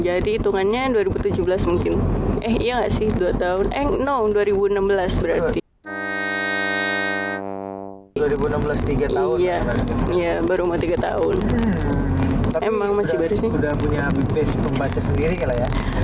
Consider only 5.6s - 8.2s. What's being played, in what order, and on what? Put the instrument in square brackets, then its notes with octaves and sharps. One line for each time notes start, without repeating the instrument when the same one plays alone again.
[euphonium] G2 [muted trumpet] D#4